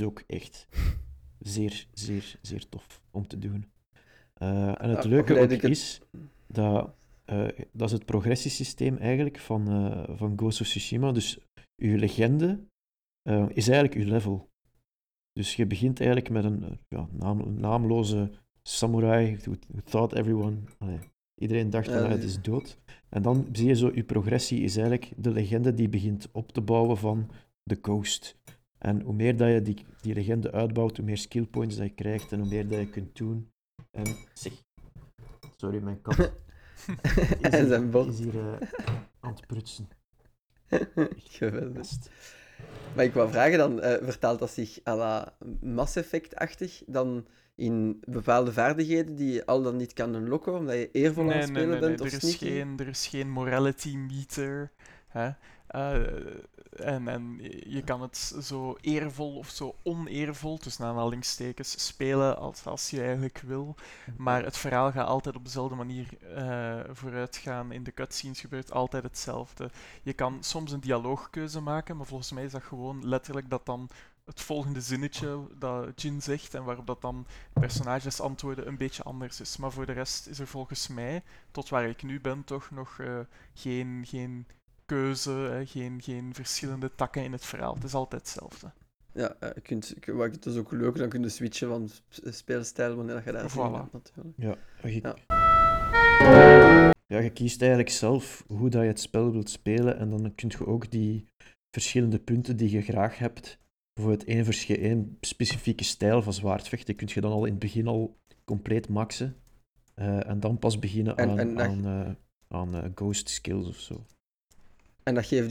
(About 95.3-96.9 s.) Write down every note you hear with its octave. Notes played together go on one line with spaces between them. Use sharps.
E5
A#4
C#3 C4
D3 F#4 A#4
E3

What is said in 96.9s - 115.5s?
ja, je kiest eigenlijk zelf hoe dat je het spel wilt spelen en dan kun je ook die verschillende punten die je graag hebt, bijvoorbeeld één, één specifieke stijl van zwaardvechten, kun je dan al in het begin al compleet maxen uh, en dan pas beginnen aan, en aan, uh, aan uh, ghost skills of zo. En dat geeft